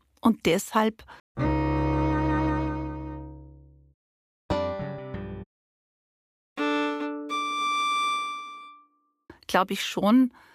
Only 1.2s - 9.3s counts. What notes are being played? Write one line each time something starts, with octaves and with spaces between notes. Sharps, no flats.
C#2 D#4
F2 G3 B3 C4 D4 D5
G2 C#3 F#3
C3
B1 G2 F3
D4 A4
D6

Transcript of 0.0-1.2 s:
Und deshalb